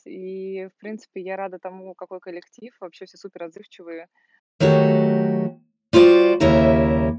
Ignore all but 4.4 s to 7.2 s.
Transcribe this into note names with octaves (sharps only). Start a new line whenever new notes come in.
D#3 F#3 A3 F#4 G4
G3 F4 F#4 C5 D5
D#2 C#3 G3 E4 A#4 E5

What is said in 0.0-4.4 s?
И, в принципе, я рада тому, какой коллектив, вообще все супер отзывчивые.